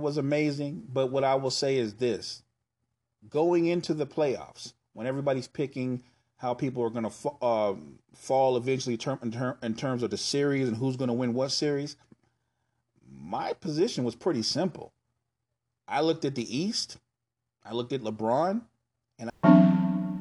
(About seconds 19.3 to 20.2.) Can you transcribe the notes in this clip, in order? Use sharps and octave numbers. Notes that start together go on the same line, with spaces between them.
E3 F#3 B3 C4 D4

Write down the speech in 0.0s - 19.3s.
was amazing, but what I will say is this going into the playoffs, when everybody's picking how people are going to uh, fall eventually term, in, ter- in terms of the series and who's going to win what series, my position was pretty simple. I looked at the East, I looked at LeBron, and